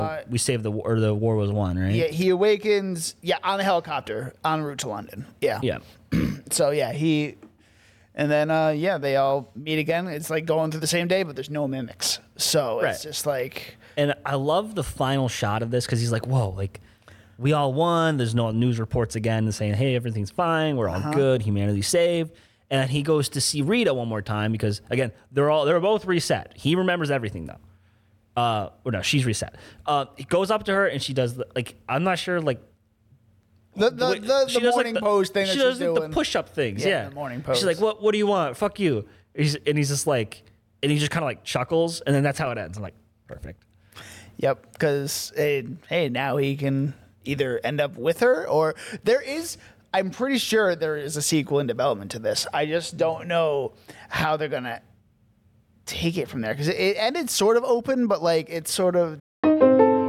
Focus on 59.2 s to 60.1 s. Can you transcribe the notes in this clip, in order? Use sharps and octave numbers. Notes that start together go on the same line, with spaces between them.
D#4 D#5
C4 C5
A4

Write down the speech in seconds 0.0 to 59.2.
Uh, we saved the war, or the war was won, right? yeah, he awakens yeah, on the helicopter en route to London. Yeah. Yeah. So yeah, he and then uh yeah, they all meet again. It's like going through the same day, but there's no mimics. So Right. it's just like And I love the final shot of this because he's like, whoa, like, we all won. There's no news reports again saying, hey, everything's fine. We're all Uh-huh. good. Humanity saved. And then he goes to see Rita one more time because, again, they're all, they're both reset. He remembers everything, though. Uh, or no, she's reset. Uh, he goes up to her and she does, the, like, I'm not sure, like, the the, the, she the does, like, morning pose thing that she she's does like, the push-up things. Yeah, Yeah, the morning She's like, "What? What do you want? Fuck you." He's, and he's just like, and he just kind of like chuckles, and then that's how it ends. I'm like, perfect. Yep, because hey, now he can either end up with her or there is. I'm pretty sure there is a sequel in development to this. I just don't know how they're gonna take it from there because it, ended sort of open, but like it sort of